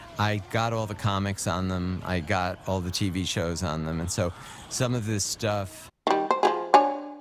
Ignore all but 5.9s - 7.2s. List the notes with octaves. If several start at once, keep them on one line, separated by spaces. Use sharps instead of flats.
D#3 G3
C5
F3 G4 G#4
D4 C#5 G#5